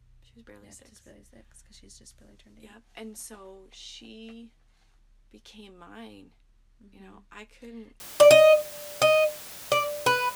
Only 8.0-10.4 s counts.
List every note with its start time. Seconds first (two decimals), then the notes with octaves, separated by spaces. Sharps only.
8.20 D5
8.31 D#5
9.02 D#5
9.72 D5
10.06 B4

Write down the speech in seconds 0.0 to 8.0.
she was barely Yeah, six. just barely six because she's just barely turned eight. Yep, and so she became mine. You know, I couldn't.